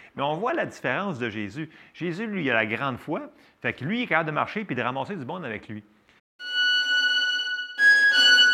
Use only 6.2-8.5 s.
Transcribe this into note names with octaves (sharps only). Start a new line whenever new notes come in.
F#6
G#6
F#6